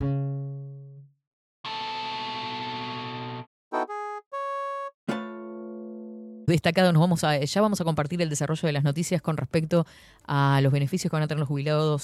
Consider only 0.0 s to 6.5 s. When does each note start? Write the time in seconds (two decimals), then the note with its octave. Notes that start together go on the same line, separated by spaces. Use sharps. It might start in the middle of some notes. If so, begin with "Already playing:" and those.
0.01 C#3
1.65 B2 A4
3.73 B3 D#4 E4 F#4 A4 G5
3.89 G#4
4.33 C#5
5.08 A3 F4 B4 C#5 A5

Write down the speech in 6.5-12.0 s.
destacados. Nos vamos a, ya vamos a compartir el desarrollo de las noticias con respecto a los beneficios que van a tener los jubilados